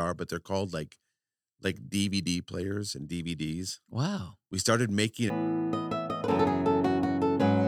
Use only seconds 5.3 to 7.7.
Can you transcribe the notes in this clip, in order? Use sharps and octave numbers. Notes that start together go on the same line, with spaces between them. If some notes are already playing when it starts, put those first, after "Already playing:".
Already playing: A2 E3 B3 B4
D#5
E5
D#5
B4
F#2 C#3 E3 B3 A4
A4
G#4
A4
F#4
F#4
A4
G#2 F#3 C#4 B4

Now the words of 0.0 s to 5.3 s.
are, but they're called like like DVD players and DVDs. Wow. We started making